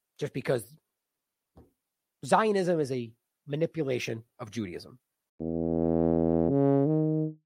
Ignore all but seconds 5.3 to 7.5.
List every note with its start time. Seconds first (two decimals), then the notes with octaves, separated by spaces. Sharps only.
5.41 E2
6.50 C#3
6.87 D#3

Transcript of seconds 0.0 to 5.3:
just because Zionism is a manipulation of Judaism,